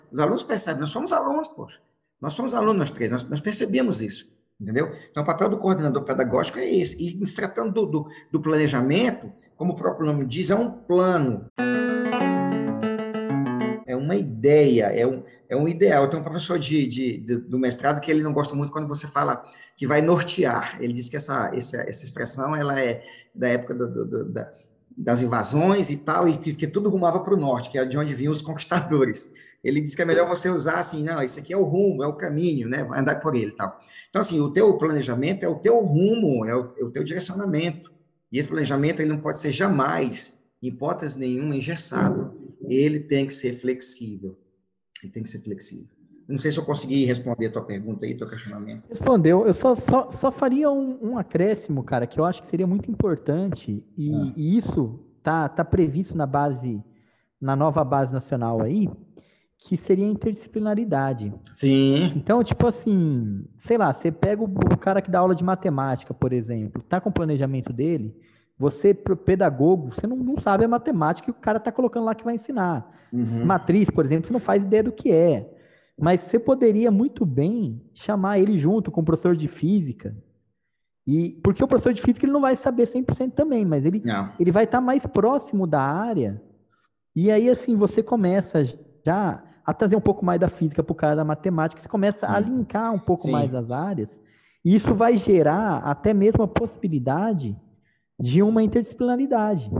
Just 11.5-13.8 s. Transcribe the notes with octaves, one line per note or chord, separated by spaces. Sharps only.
B2 B3
A3
A3
A3
B3
F#3 C#4
C#3
A3
A2
A3
A3
A3
C#3
B2
A3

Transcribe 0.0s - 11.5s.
Os alunos percebem, nós somos alunos, poxa. Nós somos alunos, nós três, nós, nós percebemos isso, entendeu? Então, o papel do coordenador pedagógico é esse. E se tratando do, do, do planejamento, como o próprio nome diz, é um plano,